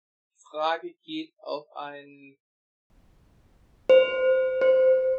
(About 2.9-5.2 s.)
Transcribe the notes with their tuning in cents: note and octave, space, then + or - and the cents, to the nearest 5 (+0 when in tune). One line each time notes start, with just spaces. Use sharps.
C5 -15
C5 -10